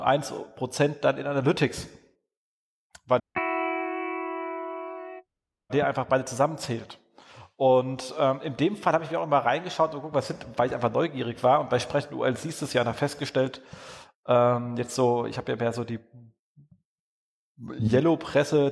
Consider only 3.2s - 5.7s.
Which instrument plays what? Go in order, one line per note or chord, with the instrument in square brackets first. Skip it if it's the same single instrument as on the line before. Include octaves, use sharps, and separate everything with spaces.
[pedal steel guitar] E4 F#4